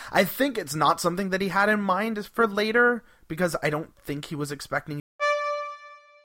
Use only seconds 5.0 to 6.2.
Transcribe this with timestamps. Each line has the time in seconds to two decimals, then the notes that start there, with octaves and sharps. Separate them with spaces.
5.20 D5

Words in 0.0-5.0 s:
I think it's not something that he had in mind for later, because I don't think he was expecting